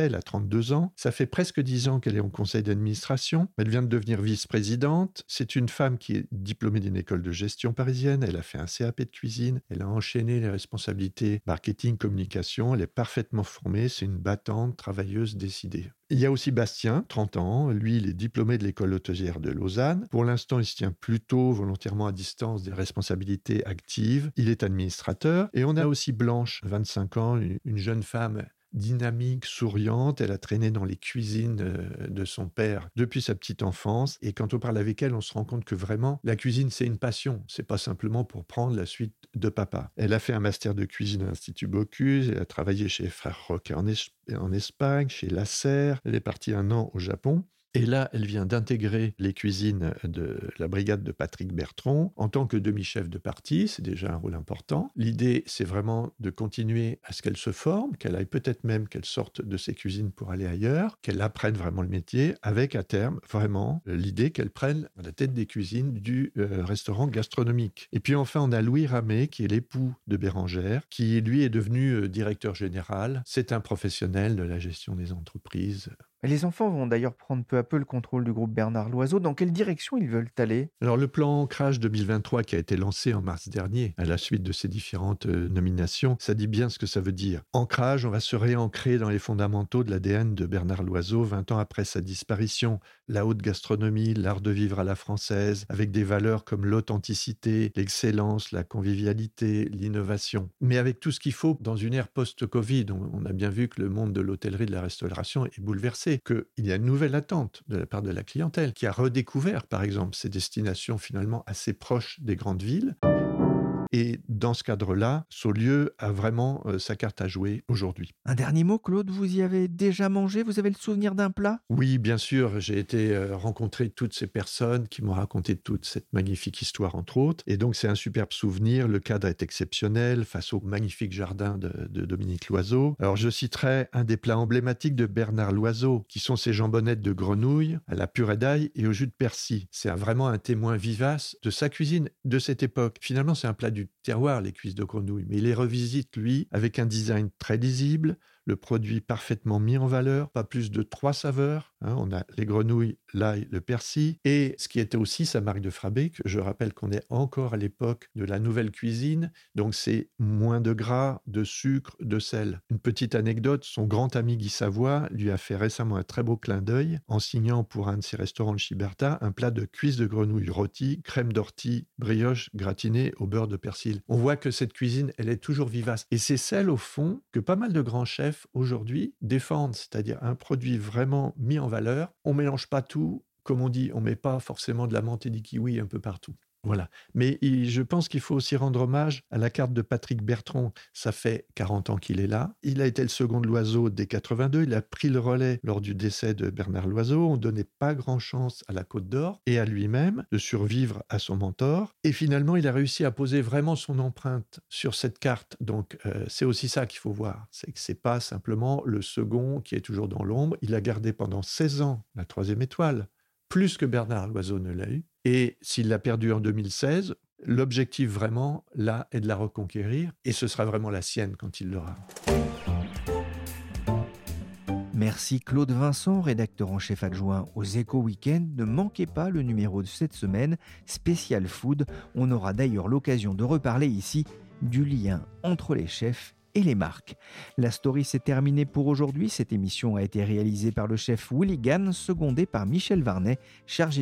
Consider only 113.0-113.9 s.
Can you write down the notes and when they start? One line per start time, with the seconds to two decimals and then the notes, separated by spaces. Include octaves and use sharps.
113.03 D2 C3 D#3 F#3 D5
113.39 D2 C3 D#3 F#3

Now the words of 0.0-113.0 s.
Elle a 32 ans. Ça fait presque 10 ans qu'elle est en conseil d'administration. Elle vient de devenir vice-présidente. C'est une femme qui est diplômée d'une école de gestion parisienne. Elle a fait un CAP de cuisine. Elle a enchaîné les responsabilités marketing, communication. Elle est parfaitement formée. C'est une battante, travailleuse, décidée. Il y a aussi Bastien, 30 ans. Lui, il est diplômé de l'école hôtelière de Lausanne. Pour l'instant, il se tient plutôt volontairement à distance des responsabilités actives. Il est administrateur. Et on a aussi Blanche, 25 ans, une jeune femme dynamique, souriante. Elle a traîné dans les cuisines de son père depuis sa petite enfance. Et quand on parle avec elle, on se rend compte que vraiment, la cuisine, c'est une passion. C'est pas simplement pour prendre la suite de papa. Elle a fait un master de cuisine à l'Institut Bocuse. Elle a travaillé chez Frères Roquet en, en Espagne, chez Lasserre. Elle est partie un an au Japon. Et là, elle vient d'intégrer les cuisines de la brigade de Patrick Bertrand en tant que demi-chef de parti. C'est déjà un rôle important. L'idée, c'est vraiment de continuer à ce qu'elle se forme, qu'elle aille peut-être même qu'elle sorte de ses cuisines pour aller ailleurs, qu'elle apprenne vraiment le métier, avec à terme vraiment l'idée qu'elle prenne la tête des cuisines du euh, restaurant gastronomique. Et puis enfin, on a Louis Ramé, qui est l'époux de Bérangère, qui lui est devenu euh, directeur général. C'est un professionnel de la gestion des entreprises les enfants vont d'ailleurs prendre peu à peu le contrôle du groupe Bernard Loiseau. Dans quelle direction ils veulent aller? Alors le plan Ancrage 2023 qui a été lancé en mars dernier, à la suite de ces différentes euh, nominations, ça dit bien ce que ça veut dire. Ancrage, on va se réancrer dans les fondamentaux de l'ADN de Bernard Loiseau 20 ans après sa disparition. La haute gastronomie, l'art de vivre à la française, avec des valeurs comme l'authenticité, l'excellence, la convivialité, l'innovation. Mais avec tout ce qu'il faut dans une ère post-Covid, on a bien vu que le monde de l'hôtellerie, de la restauration est bouleversé qu'il y a une nouvelle attente de la part de la clientèle qui a redécouvert, par exemple, ces destinations finalement assez proches des grandes villes.